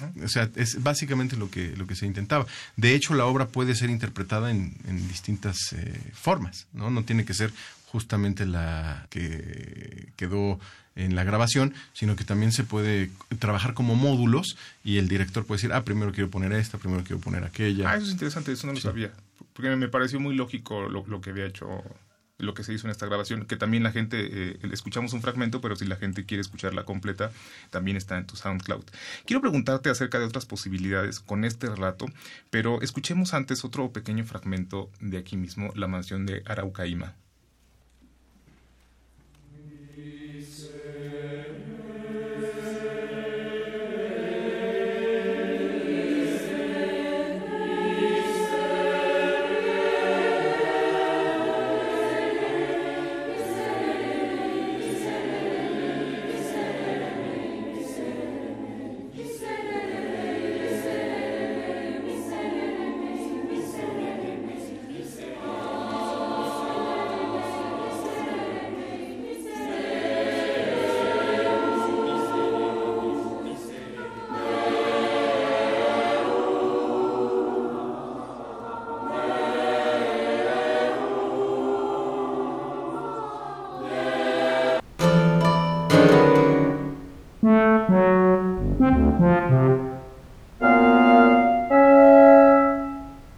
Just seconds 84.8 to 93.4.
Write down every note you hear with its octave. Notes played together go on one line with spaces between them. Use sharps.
E2 F3 A4 D5
E4 D5
D3 D#3 F3 G#3 C#4 D4
F#3 B3
A#3
A3
F#3
G1
C4
D2
F3
C3
F#2 A#2 B3 F5
C#4 E5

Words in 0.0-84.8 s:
o sea, es básicamente lo que, lo que se intentaba. De hecho, la obra puede ser interpretada en, en distintas eh, formas, ¿no? No tiene que ser justamente la que quedó en la grabación, sino que también se puede trabajar como módulos y el director puede decir, ah, primero quiero poner esta, primero quiero poner aquella. Ah, eso es interesante, eso no lo sabía, porque me pareció muy lógico lo, lo que había hecho lo que se hizo en esta grabación, que también la gente, eh, escuchamos un fragmento, pero si la gente quiere escucharla completa, también está en tu SoundCloud. Quiero preguntarte acerca de otras posibilidades con este relato, pero escuchemos antes otro pequeño fragmento de aquí mismo, La mansión de Araucaima.